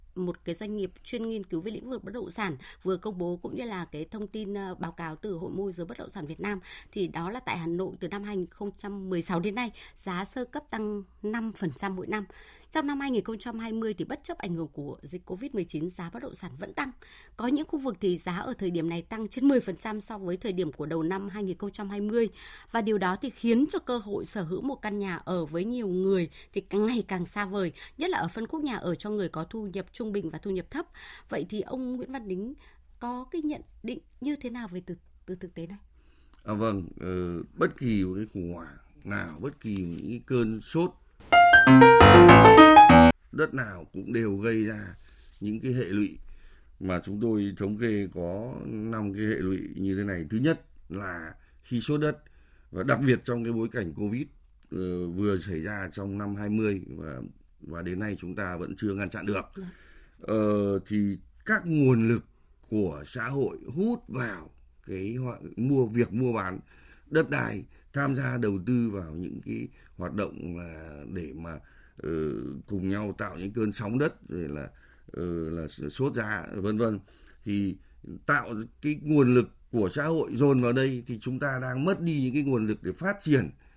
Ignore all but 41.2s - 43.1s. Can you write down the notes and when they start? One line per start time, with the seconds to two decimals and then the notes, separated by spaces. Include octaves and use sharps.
41.32 F5
41.53 G6
41.67 C3
41.81 A#4
42.01 G1
42.14 F3
42.28 A1
42.45 A4
42.57 D#4
42.76 G#5
42.89 E2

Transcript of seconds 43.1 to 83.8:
đất nào cũng đều gây ra những cái hệ lụy mà chúng tôi thống kê có năm cái hệ lụy như thế này. Thứ nhất là khi sốt đất và đặc biệt trong cái bối cảnh Covid uh, vừa xảy ra trong năm 20 và và đến nay chúng ta vẫn chưa ngăn chặn được. Uh, thì các nguồn lực của xã hội hút vào cái mua việc mua bán đất đai tham gia đầu tư vào những cái hoạt động là để mà cùng nhau tạo những cơn sóng đất rồi là uh, là sốt giá vân vân. Thì tạo cái nguồn lực của xã hội dồn vào đây thì chúng ta đang mất đi những cái nguồn lực để phát triển